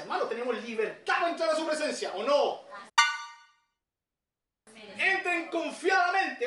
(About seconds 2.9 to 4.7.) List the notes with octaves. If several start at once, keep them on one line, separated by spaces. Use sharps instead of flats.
A#5 D6 F#6 C7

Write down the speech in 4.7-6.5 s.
Entren confiadamente.